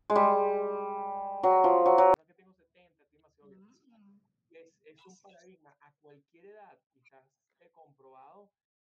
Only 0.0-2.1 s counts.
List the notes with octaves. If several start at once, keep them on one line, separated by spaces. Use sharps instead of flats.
G#3
G3
F#3
F3
F#3
F#3